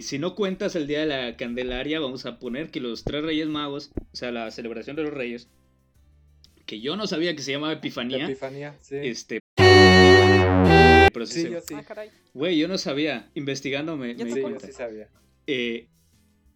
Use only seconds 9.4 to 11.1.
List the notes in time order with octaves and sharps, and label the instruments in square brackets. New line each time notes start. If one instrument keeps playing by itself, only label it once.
[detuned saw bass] G2 [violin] F#4
[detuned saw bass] F#2
G2
F#2
[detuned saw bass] E2 [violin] G4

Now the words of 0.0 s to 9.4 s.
si no cuentas el día de la Candelaria, vamos a poner que los tres Reyes Magos, o sea, la celebración de los Reyes, que yo no sabía que se llamaba La Epifanía, Epifanía, sí. este,